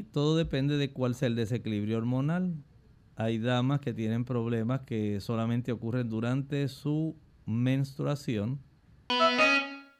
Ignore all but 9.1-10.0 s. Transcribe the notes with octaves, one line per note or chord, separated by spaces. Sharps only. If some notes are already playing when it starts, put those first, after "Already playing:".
Already playing: B3
E5
C#4 D#5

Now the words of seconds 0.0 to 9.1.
todo depende de cuál sea el desequilibrio hormonal. Hay damas que tienen problemas que solamente ocurren durante su menstruación